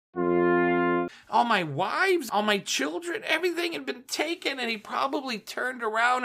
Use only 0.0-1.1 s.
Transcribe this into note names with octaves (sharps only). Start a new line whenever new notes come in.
F2 F4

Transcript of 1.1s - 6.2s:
All my wives, all my children, everything had been taken. And he probably turned around